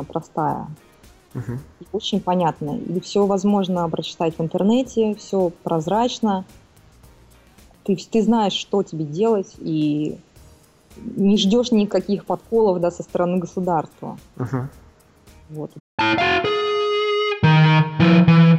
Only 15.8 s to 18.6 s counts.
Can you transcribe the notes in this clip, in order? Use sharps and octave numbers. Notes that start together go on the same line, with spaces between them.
E4 A5
F#4 F5
G#4
D#3
F3 E4
E3